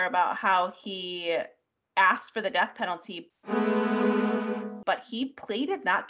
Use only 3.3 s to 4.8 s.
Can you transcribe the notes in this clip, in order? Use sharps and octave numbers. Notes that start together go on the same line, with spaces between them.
G#3 A3 B3